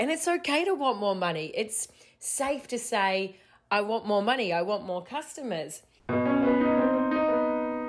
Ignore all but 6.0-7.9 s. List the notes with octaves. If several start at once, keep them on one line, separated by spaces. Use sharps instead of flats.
B2
C#4
B3
D#4
C4
C4
D#4
B3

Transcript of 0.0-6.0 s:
And it's okay to want more money. It's safe to say, I want more money, I want more customers